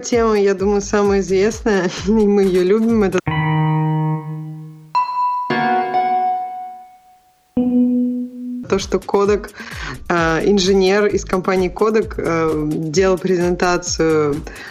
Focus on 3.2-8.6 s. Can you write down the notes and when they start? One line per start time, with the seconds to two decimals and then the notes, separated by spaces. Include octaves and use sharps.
3.27 D#3 B5
4.95 B5
5.50 A#3 B3 F#4
5.94 F#5
7.57 B3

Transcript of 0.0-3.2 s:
тема, я думаю, самая известная, и мы ее любим, это